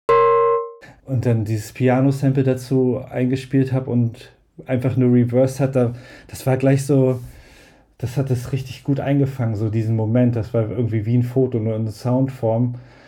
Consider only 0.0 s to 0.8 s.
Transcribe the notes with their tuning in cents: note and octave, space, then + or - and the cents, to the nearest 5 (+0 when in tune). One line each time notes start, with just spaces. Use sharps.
A#4 +0 C#5 +0 C6 +15